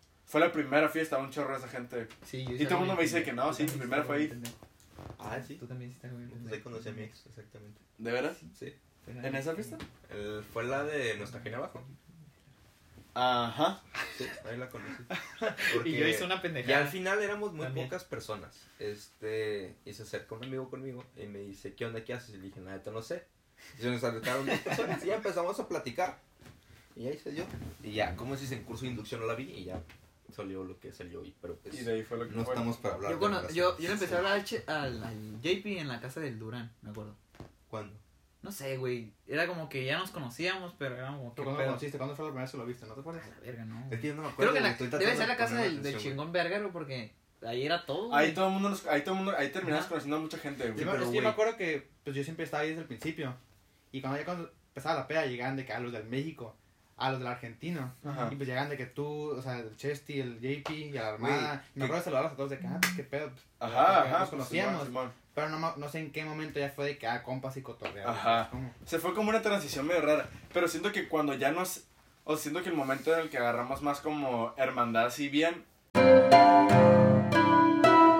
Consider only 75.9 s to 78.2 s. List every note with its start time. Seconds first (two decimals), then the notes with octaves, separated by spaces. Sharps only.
75.95 G2 F#3 C4
76.32 G3 D4 F5
76.69 G#2 C3 F3
77.32 D4 E4
77.84 E4 F#4 E5